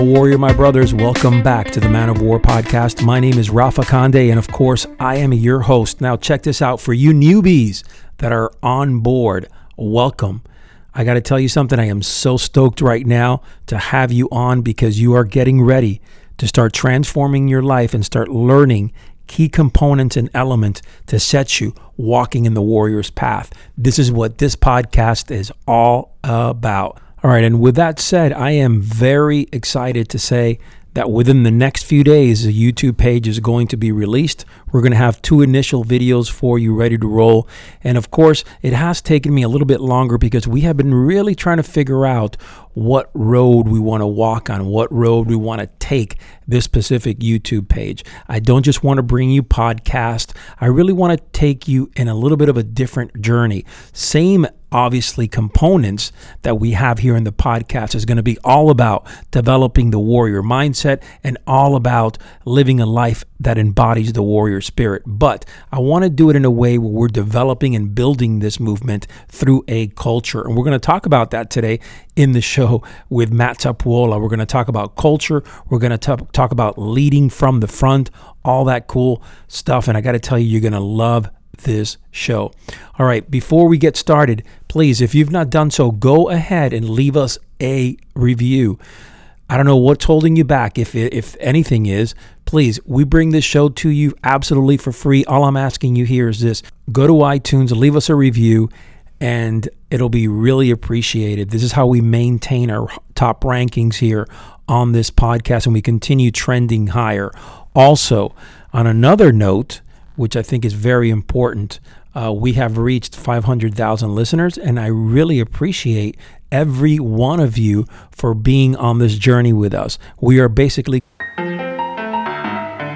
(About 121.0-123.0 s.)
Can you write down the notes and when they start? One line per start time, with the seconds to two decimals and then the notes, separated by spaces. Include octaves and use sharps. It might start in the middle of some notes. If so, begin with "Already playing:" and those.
121.20 A#6
121.38 F3
121.59 C4
121.79 A#5
121.97 A3
122.13 A#5
122.26 D2
122.44 G#2
122.56 E5
122.80 D3